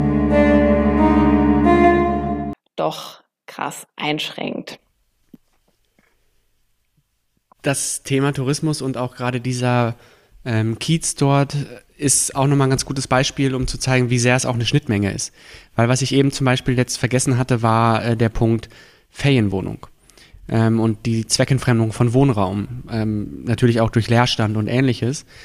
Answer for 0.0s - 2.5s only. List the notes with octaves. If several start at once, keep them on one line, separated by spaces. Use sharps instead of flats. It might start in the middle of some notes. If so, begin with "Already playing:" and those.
Already playing: D2 D3 G#3
D4
D#4
F4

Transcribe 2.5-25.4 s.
doch krass einschränkt. Das Thema Tourismus und auch gerade dieser ähm, Kiez dort ist auch nochmal ein ganz gutes Beispiel, um zu zeigen, wie sehr es auch eine Schnittmenge ist. Weil was ich eben zum Beispiel jetzt vergessen hatte, war äh, der Punkt Ferienwohnung ähm, und die Zweckentfremdung von Wohnraum. Ähm, natürlich auch durch Leerstand und ähnliches,